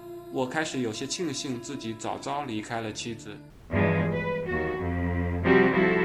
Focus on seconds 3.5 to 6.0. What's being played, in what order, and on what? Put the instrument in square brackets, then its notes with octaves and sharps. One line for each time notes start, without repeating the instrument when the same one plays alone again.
[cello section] E2 G2 E3 F3 G#3
B4
D#2 F#4
F2
C3 F3 G3 C4 F#4 G4
F3 E4 F#4 A4